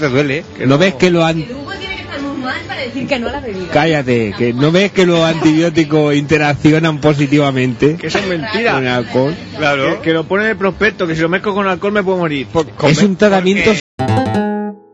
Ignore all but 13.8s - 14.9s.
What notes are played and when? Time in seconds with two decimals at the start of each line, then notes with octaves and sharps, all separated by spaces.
13.99 C3
14.08 A2
14.17 C4
14.26 A2
14.34 G#3